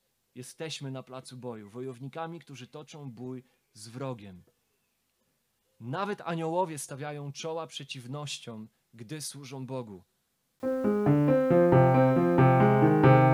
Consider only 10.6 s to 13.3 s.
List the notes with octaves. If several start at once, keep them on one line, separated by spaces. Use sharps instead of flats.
C4
G#3
D3
C4
F3
C3
C4
F3
C3
G#3
D#3
C3